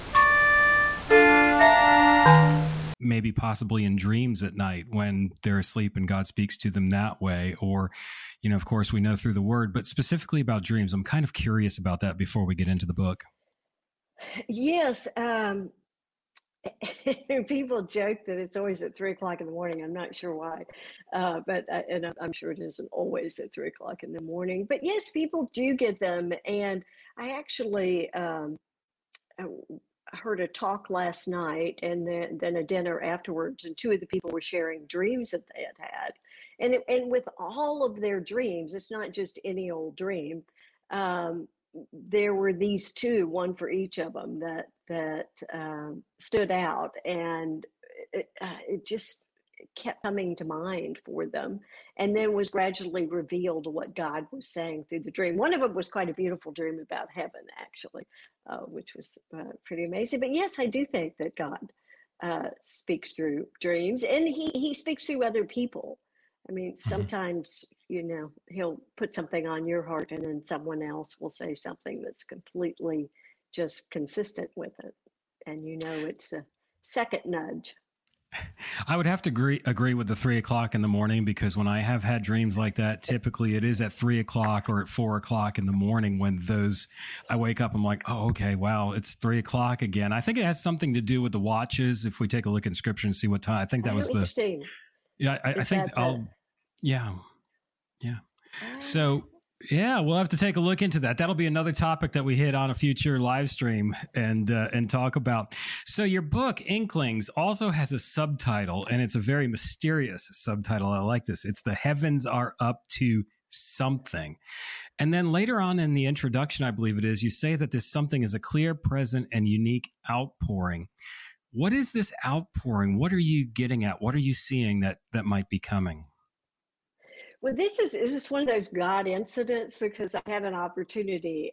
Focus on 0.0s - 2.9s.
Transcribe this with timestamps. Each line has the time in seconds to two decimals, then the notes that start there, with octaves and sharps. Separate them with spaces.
0.15 D5 C#6
1.11 D4 F4 A4 F5
1.60 E5 A#5
2.26 D#3 G#5